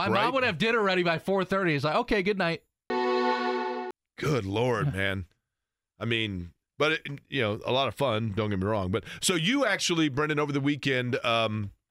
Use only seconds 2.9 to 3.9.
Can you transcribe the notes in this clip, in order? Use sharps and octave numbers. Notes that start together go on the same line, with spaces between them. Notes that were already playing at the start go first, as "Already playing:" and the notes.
Already playing: B3 F#4 A4